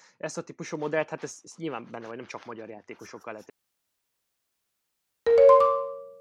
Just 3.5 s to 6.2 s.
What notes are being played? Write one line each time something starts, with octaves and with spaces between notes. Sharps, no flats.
A#4
C#5
C6
D6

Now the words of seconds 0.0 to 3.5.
ezt a típusú modellt, hát ez, ez nyilván benne vagy, nem csak magyar játékosokkal lehet